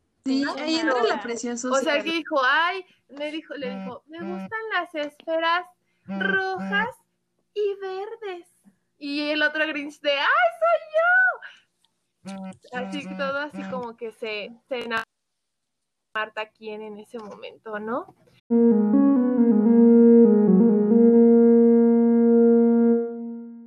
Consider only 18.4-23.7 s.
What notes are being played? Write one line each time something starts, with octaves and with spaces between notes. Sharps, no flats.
A#3
G#3
C#4
B3
A#3
G#3
A#3
G#3
F#3
A#3
G#3
A#3
A#3